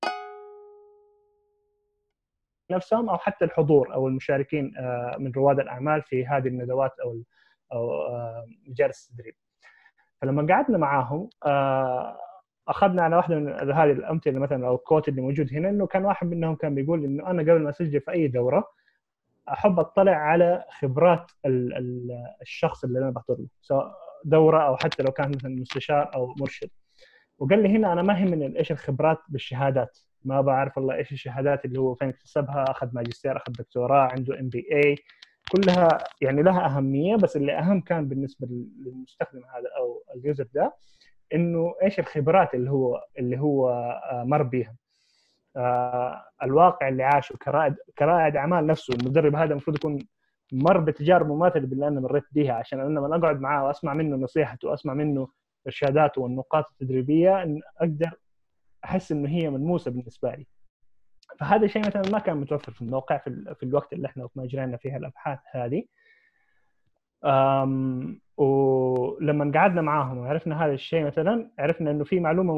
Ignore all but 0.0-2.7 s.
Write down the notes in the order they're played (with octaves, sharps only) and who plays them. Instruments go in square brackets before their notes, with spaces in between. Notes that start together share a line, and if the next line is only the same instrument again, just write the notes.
[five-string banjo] G#4 F#5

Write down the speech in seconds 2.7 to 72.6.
نفسهم أو حتى الحضور أو المشاركين من رواد الأعمال في هذه الندوات أو أو مجالس التدريب. فلما قعدنا معاهم أخذنا على واحدة من هذه الأمثلة مثلا أو الكوت اللي موجود هنا إنه كان واحد منهم كان بيقول إنه أنا قبل ما أسجل في أي دورة أحب أطلع على خبرات ال ال الشخص اللي أنا بحضر له سواء دورة أو حتى لو كان مثلا مستشار أو مرشد. وقال لي هنا أنا ما يهمني إيش الخبرات بالشهادات ما بعرف والله إيش الشهادات اللي هو فين اكتسبها أخذ ماجستير أخذ دكتوراه عنده MBA كلها يعني لها أهمية بس اللي أهم كان بالنسبة للمستخدم هذا أو ال user ده إنه إيش الخبرات اللي هو اللي هو مر بيها. آه الواقع اللي عاشه كرائد كرائد أعمال نفسه المدرب هذا المفروض يكون مر بتجارب مماثلة باللي أنا مريت بها عشان أنا لما أقعد معاه وأسمع منه نصيحته وأسمع منه إرشاداته والنقاط التدريبية إن أقدر أحس إنه هي ملموسة بالنسبة لي. فهذا الشيء مثلا ما كان متوفر في الموقع في, في الوقت اللي إحنا ما اجرينا فيها الأبحاث هذه. ولما قعدنا معاهم وعرفنا هذا الشيء مثلا عرفنا إنه في معلومة